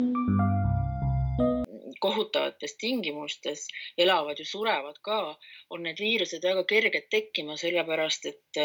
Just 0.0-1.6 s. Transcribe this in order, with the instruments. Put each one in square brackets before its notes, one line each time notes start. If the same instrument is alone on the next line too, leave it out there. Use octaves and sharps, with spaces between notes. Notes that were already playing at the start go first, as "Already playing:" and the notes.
Already playing: [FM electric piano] B3
D6
G2
F5
C2
C2
B3 D#5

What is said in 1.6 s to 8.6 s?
kohutavates tingimustes, elavad ja surevad ka, on need viirused väga kerged tekkima, sellepärast et,